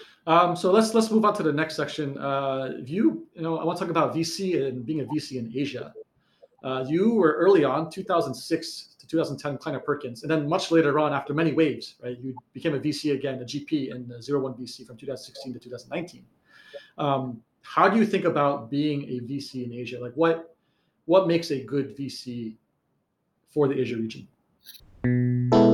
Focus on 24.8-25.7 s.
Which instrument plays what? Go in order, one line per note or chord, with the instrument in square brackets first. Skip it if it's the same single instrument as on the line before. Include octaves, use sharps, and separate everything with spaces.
[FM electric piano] B2
G#3 B3 E4 A4